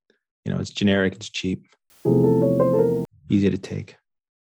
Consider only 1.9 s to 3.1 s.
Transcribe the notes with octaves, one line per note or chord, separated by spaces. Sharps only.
E2 C3 F3 A3 G#4
A4
C#5
C5
A4
A#4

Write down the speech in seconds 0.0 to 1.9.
You know, it's generic, it's cheap,